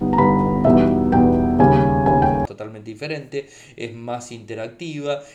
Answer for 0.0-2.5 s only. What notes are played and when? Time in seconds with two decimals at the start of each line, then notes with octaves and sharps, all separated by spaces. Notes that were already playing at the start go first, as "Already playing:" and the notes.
Already playing: G1 G2 G3 B3 D#4
0.13 A#5
0.18 G1 G2 G3 B3 D#4 B5
0.65 E2 B2 G3 B3 D#4 E5
1.12 E2 B2 G3 B3 D#4 G5
1.59 D#2 C#3 G3 G#5
2.06 D#2 C#3 G3 G#5
2.22 G5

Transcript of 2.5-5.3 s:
totalmente diferente, es más interactiva,